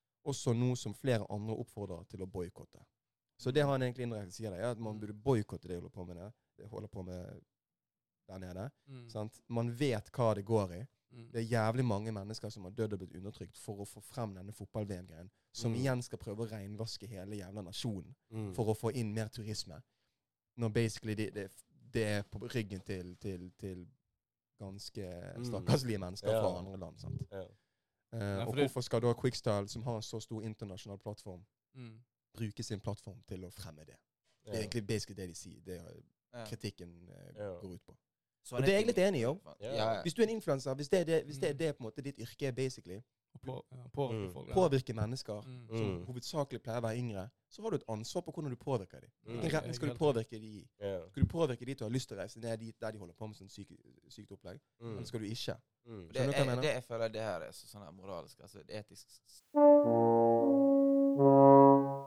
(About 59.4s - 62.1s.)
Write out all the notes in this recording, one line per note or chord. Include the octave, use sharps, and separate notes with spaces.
D4
A#2
C#4
C#3